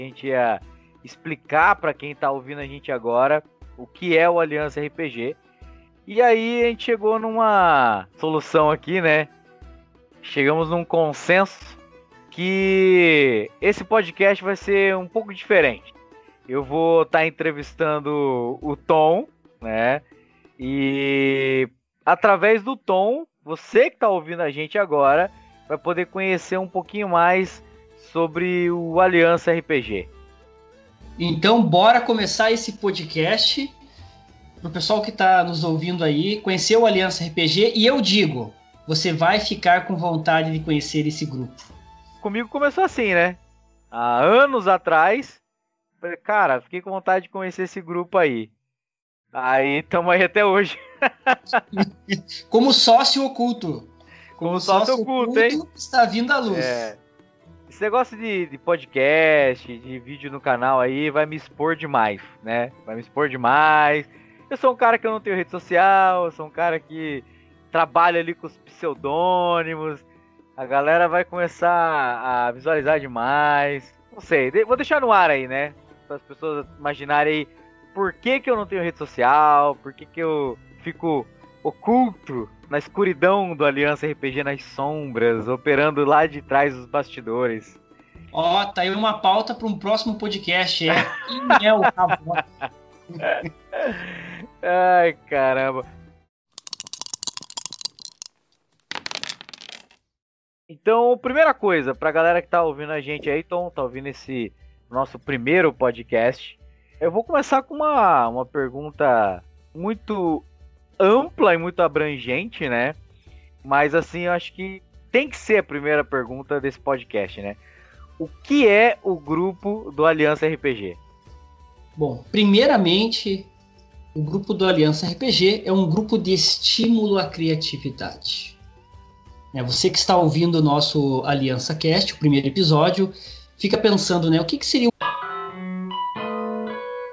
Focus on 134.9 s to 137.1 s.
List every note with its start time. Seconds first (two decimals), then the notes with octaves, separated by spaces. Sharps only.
135.01 C#5 B5 D6 D#6
135.22 F3 G4 F#5 E6 F#6
135.50 F#3
135.91 B5
136.16 A3 F4 B4 D#5
136.67 B4 C#5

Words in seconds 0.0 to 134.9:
gente ia explicar para quem está ouvindo a gente agora o que é o Aliança RPG. E aí a gente chegou numa solução aqui, né? Chegamos num consenso que esse podcast vai ser um pouco diferente. Eu vou estar tá entrevistando o Tom, né? E através do Tom você que está ouvindo a gente agora vai poder conhecer um pouquinho mais sobre o Aliança RPG. Então, bora começar esse podcast para o pessoal que está nos ouvindo aí conhecer o Aliança RPG. E eu digo, você vai ficar com vontade de conhecer esse grupo. Comigo começou assim, né? Há anos atrás, cara, fiquei com vontade de conhecer esse grupo aí. Aí estamos aí até hoje. Como sócio oculto. Como, Como sócio, sócio oculto, hein? Está vindo à luz. É. Esse negócio de, de, podcast, de vídeo no canal aí, vai me expor demais, né? Vai me expor demais. Eu sou um cara que eu não tenho rede social, eu sou um cara que trabalha ali com os pseudônimos. A galera vai começar a visualizar demais. Não sei, vou deixar no ar aí, né? Para as pessoas imaginarem aí por que, que eu não tenho rede social, por que, que eu fico oculto na escuridão do Aliança RPG nas sombras, operando lá de trás dos bastidores. Ó, oh, tá aí uma pauta para um próximo podcast, é quem é o Ai, caramba. Então, primeira coisa, pra galera que tá ouvindo a gente aí, Tom, tá ouvindo esse nosso primeiro podcast, eu vou começar com uma, uma pergunta muito ampla e muito abrangente, né? Mas assim, eu acho que tem que ser a primeira pergunta desse podcast, né? O que é o grupo do Aliança RPG? Bom, primeiramente, o grupo do Aliança RPG é um grupo de estímulo à criatividade. É, você que está ouvindo o nosso Aliança Cast, o primeiro episódio, fica pensando, né, o que, que seria